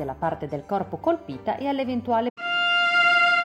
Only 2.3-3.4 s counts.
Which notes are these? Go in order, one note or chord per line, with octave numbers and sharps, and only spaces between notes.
F5